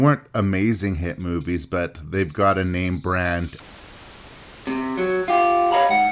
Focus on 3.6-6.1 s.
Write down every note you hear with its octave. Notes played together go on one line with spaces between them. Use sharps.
C3
F#3
F4 G4
G4 C#5 D#5 F5 A#5 B5
G#2 F#5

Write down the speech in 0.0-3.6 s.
weren't amazing hit movies, but they've got a name brand